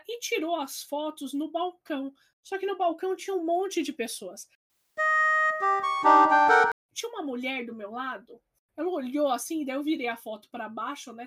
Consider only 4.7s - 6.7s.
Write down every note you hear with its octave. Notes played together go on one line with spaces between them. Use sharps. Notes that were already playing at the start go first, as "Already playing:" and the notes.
D#5
G4
C#6
D4 D#4 G4
D4 G5
A4 A#4 F#5 G5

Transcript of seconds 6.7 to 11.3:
Tinha uma mulher do meu lado. Ela olhou assim, daí eu virei a foto para baixo, né?